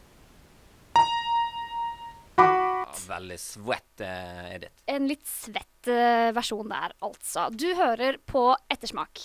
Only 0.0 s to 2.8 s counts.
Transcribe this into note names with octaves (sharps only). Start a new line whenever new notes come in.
A#5
F#4 B5 D6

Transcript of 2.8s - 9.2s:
Ja, veldig svett, uh, Edith. En litt svett uh, versjon der, altså. Du hører på Ettersmak.